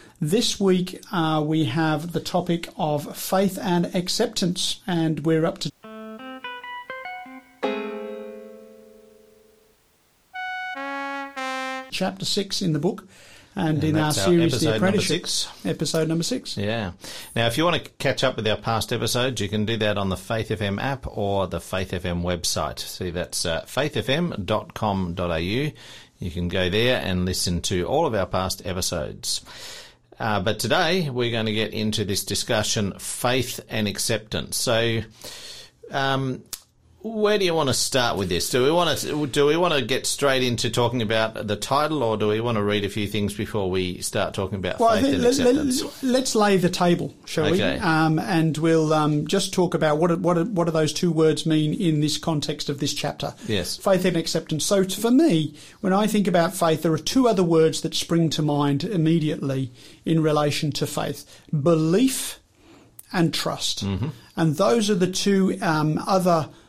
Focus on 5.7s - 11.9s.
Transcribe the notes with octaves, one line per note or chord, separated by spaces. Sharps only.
A3
C4
B4
B5
C5
F#5
C4
G#3 A3 C4 G#4
F#5
C#4
C4